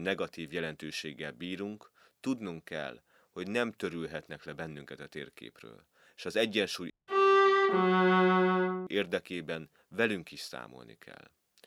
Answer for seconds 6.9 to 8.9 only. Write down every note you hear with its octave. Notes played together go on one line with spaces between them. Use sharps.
G4
F#3